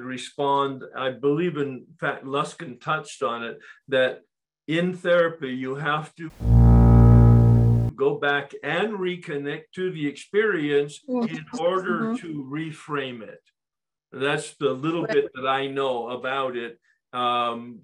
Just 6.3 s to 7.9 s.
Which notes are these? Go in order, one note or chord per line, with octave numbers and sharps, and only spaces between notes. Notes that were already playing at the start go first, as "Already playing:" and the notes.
A#1